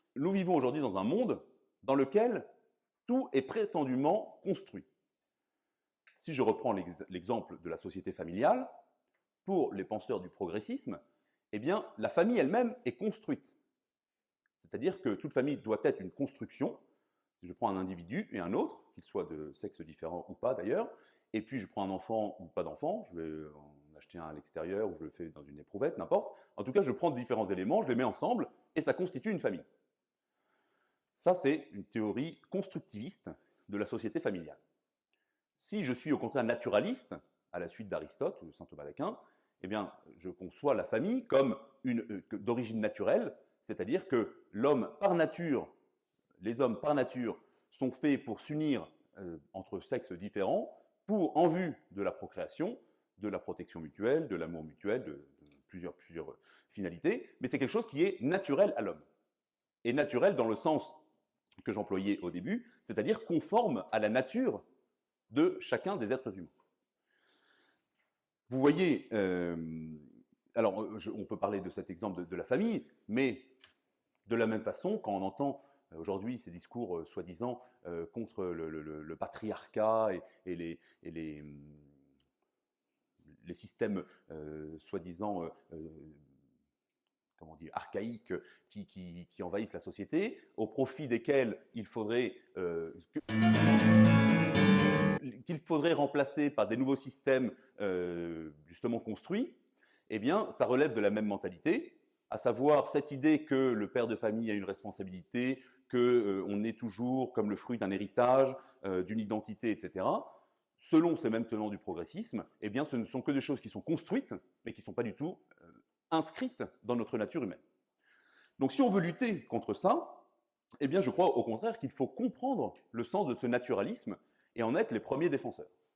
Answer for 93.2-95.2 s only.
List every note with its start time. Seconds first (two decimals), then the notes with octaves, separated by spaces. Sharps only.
93.29 A2 E4
93.42 F4
93.54 E3 A3 D#4
93.66 C#4
93.79 A2 C4
94.04 E3 A3 C#4
94.29 D#2
94.55 D3 G3
94.79 D#2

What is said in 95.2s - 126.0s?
qu'il remplacer par des nouveaux systèmes euh, justement construits, eh bien, ça relève de la même mentalité, à savoir cette idée que le père de famille a une responsabilité, que euh, on est toujours comme le fruit d'un héritage, euh, d'une identité, etc. Selon ces mêmes tenants du progressisme, eh bien, ce ne sont que des choses qui sont construites, mais qui ne sont pas du tout euh, inscrites dans notre nature humaine. Donc si on veut lutter contre ça, eh bien je crois au contraire qu'il faut comprendre le sens de ce naturalisme et en être les premiers défenseurs.